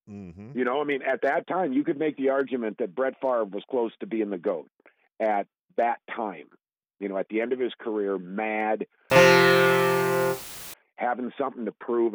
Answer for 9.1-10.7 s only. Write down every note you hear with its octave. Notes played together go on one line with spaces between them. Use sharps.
C3 F3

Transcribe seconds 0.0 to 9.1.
Mm-hmm. You know, I mean, at that time, you could make the argument that Brett Favre was close to being the GOAT at that time. You know, at the end of his career, mad,